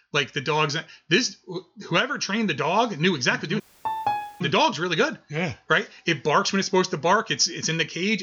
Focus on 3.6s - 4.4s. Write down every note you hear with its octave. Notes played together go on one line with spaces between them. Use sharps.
A5
G#5